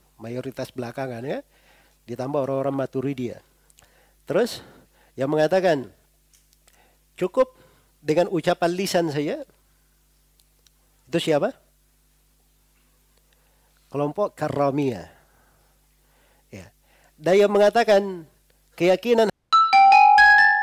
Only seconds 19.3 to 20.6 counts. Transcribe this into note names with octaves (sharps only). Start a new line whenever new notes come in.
E6
G5
G#5
G#6
A6